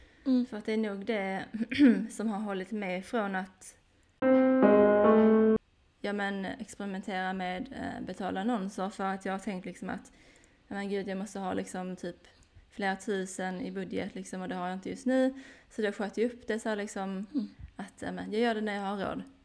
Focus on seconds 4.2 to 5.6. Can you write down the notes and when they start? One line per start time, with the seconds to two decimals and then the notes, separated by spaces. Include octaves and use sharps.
4.22 C4
4.62 G#3
5.04 A3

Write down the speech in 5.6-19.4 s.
ja, men, experimentera med eh, betalda annonser. För att jag har tänkt liksom att ja, men gud, jag måste ha liksom typ flera tusen i budget liksom, och det har jag inte just nu. Så då sköt jag upp det så här liksom att ja, men, jag gör det när jag har råd.